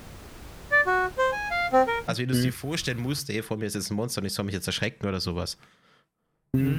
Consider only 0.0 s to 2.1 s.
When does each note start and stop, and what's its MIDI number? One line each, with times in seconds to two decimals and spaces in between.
0.72 0.81 74
0.86 1.06 66
1.18 1.31 72
1.32 1.48 80
1.51 1.66 77
1.73 1.82 60
1.87 1.99 70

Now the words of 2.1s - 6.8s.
als wenn du Mhm. dir vorstellen musst, ey, vor mir ist jetzt ein Monster und ich soll mich jetzt erschrecken oder sowas. Mhm.